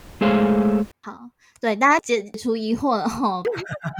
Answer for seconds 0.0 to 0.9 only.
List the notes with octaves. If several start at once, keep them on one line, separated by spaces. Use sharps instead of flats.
G#3 A3 G#4 C5 C#5 F5